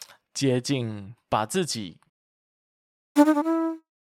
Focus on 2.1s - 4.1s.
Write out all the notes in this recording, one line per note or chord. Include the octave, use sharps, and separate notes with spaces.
D4
D#4
D4
E4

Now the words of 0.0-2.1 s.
接近把自己。